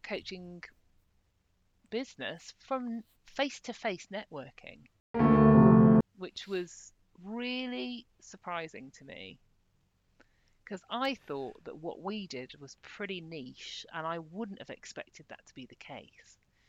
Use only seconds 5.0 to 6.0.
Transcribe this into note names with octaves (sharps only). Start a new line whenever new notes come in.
A#3
D2 A3
C3 F3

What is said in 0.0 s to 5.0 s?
coaching business from face to face networking,